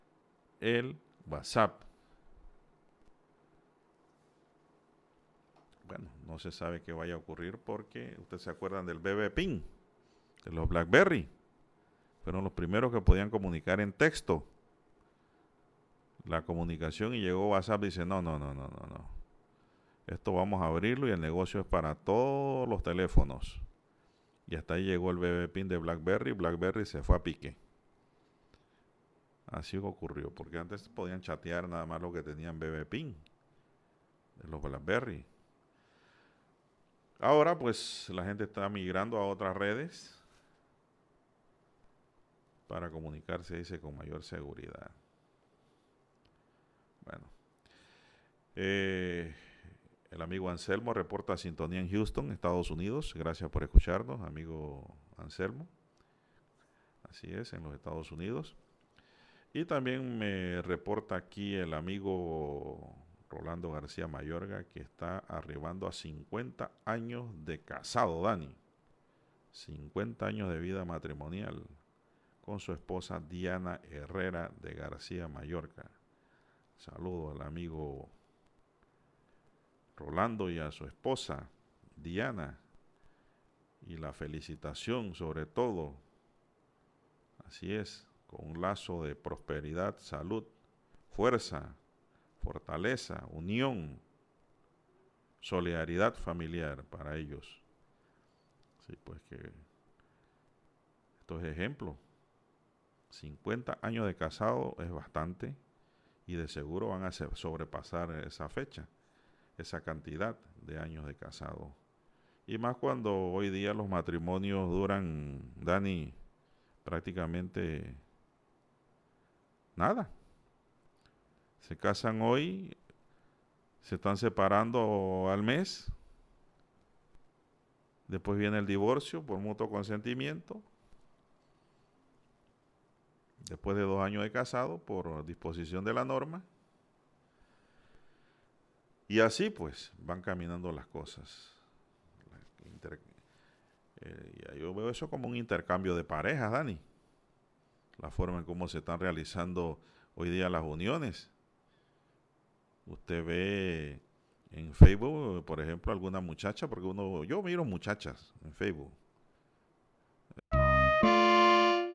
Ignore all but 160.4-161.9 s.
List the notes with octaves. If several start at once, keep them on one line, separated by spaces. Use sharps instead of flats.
C2 D#5
A3 F4 D5 C6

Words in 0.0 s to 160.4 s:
el WhatsApp. Bueno, no se sabe qué vaya a ocurrir porque ustedes se acuerdan del BB Pin, de los BlackBerry. Fueron los primeros que podían comunicar en texto. La comunicación y llegó WhatsApp y dice, no, no, no, no, no, no. Esto vamos a abrirlo y el negocio es para todos los teléfonos. Y hasta ahí llegó el BB Pin de BlackBerry. BlackBerry se fue a pique. Así ocurrió, porque antes podían chatear nada más lo que tenían BB Pin de los BlackBerry. Ahora pues la gente está migrando a otras redes para comunicarse, dice, con mayor seguridad. Bueno. Eh, el amigo Anselmo reporta sintonía en Houston, Estados Unidos. Gracias por escucharnos, amigo Anselmo. Así es, en los Estados Unidos. Y también me reporta aquí el amigo Rolando García Mayorga que está arribando a 50 años de casado, Dani. 50 años de vida matrimonial con su esposa Diana Herrera de García Mayorga. Saludo al amigo Rolando y a su esposa Diana. Y la felicitación sobre todo. Así es, con un lazo de prosperidad, salud, fuerza, fortaleza, unión, solidaridad familiar para ellos. Sí, pues que esto es ejemplo. 50 años de casado es bastante y de seguro van a sobrepasar esa fecha, esa cantidad de años de casado. Y más cuando hoy día los matrimonios duran, Dani, prácticamente nada. Se casan hoy, se están separando al mes, después viene el divorcio por mutuo consentimiento, después de dos años de casado por disposición de la norma. Y así pues van caminando las cosas. Eh, yo veo eso como un intercambio de parejas, Dani. La forma en cómo se están realizando hoy día las uniones. Usted ve en Facebook, por ejemplo, alguna muchacha, porque uno, yo miro muchachas en Facebook,